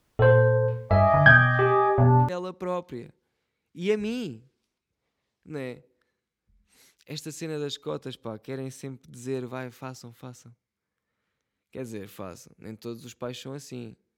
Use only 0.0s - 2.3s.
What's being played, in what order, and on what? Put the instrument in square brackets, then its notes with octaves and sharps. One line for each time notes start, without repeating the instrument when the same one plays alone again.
[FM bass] A#2 [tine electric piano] A4 C5
[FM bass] G2 [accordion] D#5 G#5 D6 [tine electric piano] E5
[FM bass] D3
[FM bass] B2 [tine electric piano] G5 G6 [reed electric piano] G#6
[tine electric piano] G4
[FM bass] B2 [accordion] D4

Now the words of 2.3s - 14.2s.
ela própria. E a mim. Né? esta cena das cotas, pá, querem sempre dizer, vai, façam, façam. Quer dizer, façam. Nem todos os pais são assim.